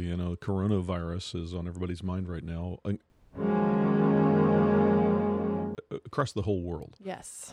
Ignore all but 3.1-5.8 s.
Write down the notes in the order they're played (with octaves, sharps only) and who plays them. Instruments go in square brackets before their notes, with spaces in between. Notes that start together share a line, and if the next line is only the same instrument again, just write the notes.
[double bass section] F#2 D#3 F3 G#3 A#3 C#4